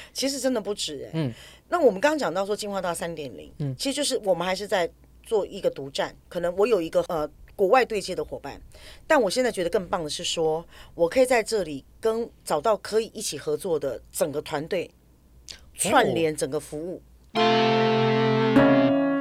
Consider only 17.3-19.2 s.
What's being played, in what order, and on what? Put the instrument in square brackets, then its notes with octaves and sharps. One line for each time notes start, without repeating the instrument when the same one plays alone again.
[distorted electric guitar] C3 C6 [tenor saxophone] A3 [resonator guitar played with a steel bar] F4
[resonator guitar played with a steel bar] E2 C#3 D#5 [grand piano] C#4